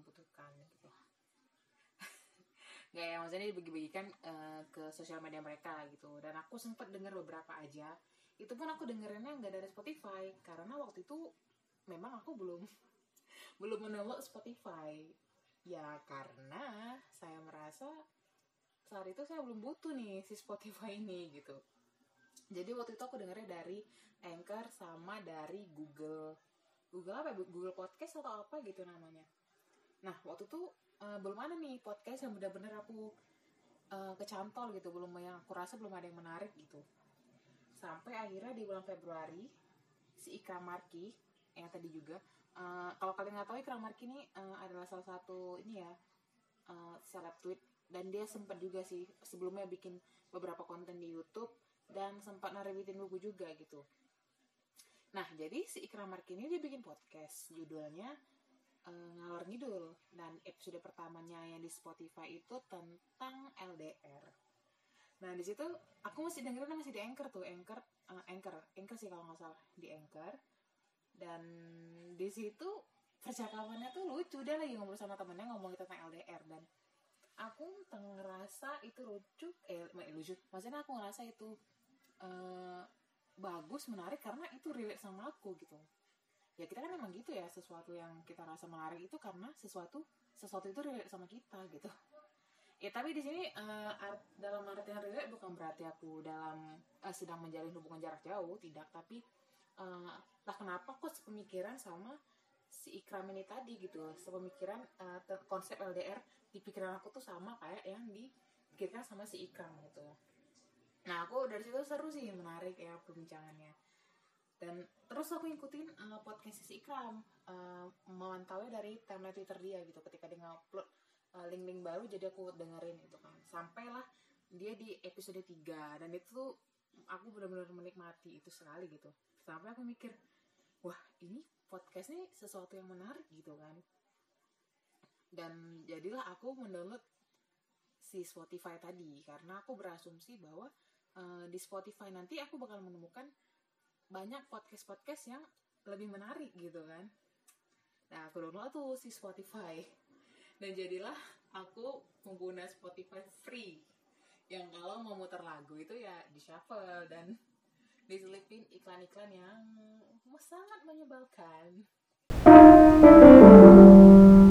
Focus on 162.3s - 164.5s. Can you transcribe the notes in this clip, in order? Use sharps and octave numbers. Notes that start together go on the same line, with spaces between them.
D#4 F4
D4 E4
C4 D4
G3 A3
F3 G3